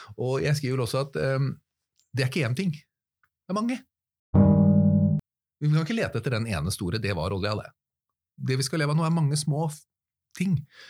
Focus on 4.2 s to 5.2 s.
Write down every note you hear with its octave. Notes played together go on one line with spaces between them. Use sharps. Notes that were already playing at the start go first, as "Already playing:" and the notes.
G2 D#3 G3 G#3